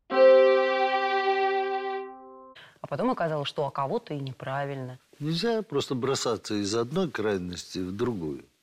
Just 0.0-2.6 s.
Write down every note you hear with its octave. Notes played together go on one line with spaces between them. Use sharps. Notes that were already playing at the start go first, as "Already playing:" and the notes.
C4 G4